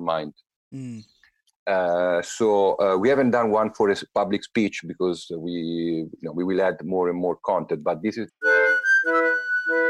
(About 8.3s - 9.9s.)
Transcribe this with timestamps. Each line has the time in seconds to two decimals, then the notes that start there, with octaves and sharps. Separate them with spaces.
8.42 D#4 A4 C5 F#6
8.63 F#6
8.83 G6
9.04 E4 B4 F#6
9.13 E6
9.22 F#6
9.66 E4 B4